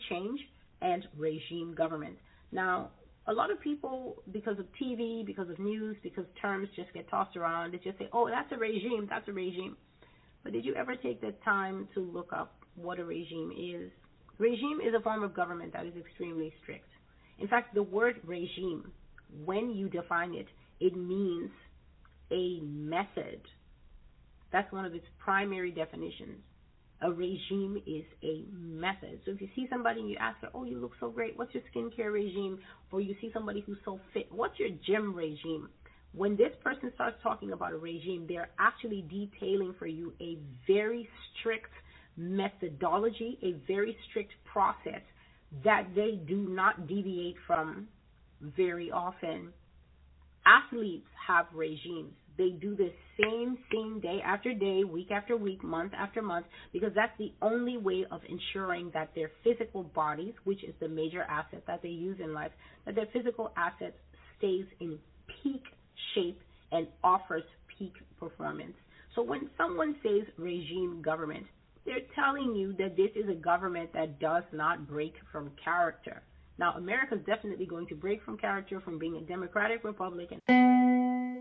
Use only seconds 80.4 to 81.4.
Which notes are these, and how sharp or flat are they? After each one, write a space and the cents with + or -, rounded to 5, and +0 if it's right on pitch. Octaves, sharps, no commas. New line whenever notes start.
B3 +20